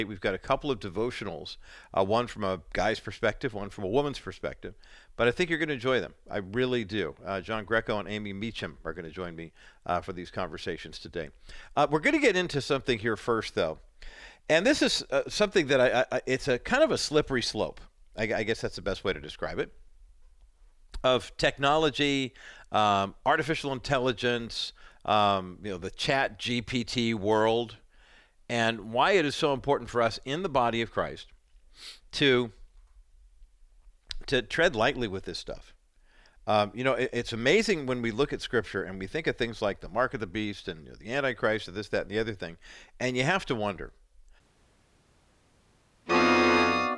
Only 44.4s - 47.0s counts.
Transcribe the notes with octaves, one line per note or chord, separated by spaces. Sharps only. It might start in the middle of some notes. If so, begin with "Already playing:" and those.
F2 B3 C4 D#4 F#4 D5 F5 D#6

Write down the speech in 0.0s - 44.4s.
We've got a couple of devotionals uh, one from a guy's perspective, one from a woman's perspective. But I think you're going to enjoy them. I really do. Uh, John Greco and Amy Mecham are going to join me uh, for these conversations today. Uh, we're going to get into something here first, though. And this is uh, something that I, I, it's a kind of a slippery slope. I, I, guess that's the best way to describe it. Of technology, um, artificial intelligence, um, you know, the Chat GPT world, and why it is so important for us in the body of Christ to to tread lightly with this stuff. Um, you know, it, it's amazing when we look at Scripture and we think of things like the mark of the beast and you know, the Antichrist or this, that, and the other thing, and you have to wonder